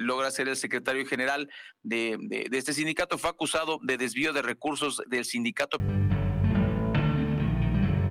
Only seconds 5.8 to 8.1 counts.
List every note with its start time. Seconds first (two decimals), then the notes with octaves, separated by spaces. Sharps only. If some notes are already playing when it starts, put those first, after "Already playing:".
Already playing: A1 G2 D3
5.89 G3
6.10 G1 F#2 D3 F#3
6.44 A3
6.54 A1 A2 G3
6.96 D2 D3 G3
7.07 A3
7.17 C4
7.28 A3
7.39 A#1 A2 D#3
7.61 D#3
7.74 G3
7.82 F#1 F#2 D3 F#3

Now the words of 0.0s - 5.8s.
logra ser el secretario general de, este sindicato. Fue acusado de desvío de recursos del sindicato